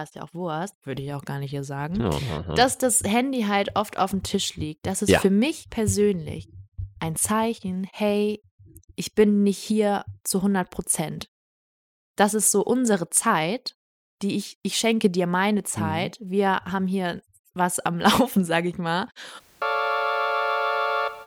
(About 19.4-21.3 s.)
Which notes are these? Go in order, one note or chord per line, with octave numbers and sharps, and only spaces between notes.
A4 C#5 D5 F5